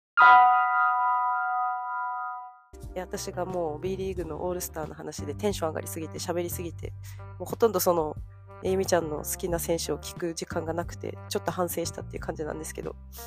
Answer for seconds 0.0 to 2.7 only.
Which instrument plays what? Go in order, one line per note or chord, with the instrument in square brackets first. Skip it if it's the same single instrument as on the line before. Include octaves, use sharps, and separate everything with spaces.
[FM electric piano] F#5 B5 D#6 F6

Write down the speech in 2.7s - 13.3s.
私がもう B リーグのオールスターの話でテンション上がりすぎて喋りすぎて、もうほとんどその、えみちゃんの好きな選手を聞く時間がなくて、ちょっと反省したっていう感じなんですけど、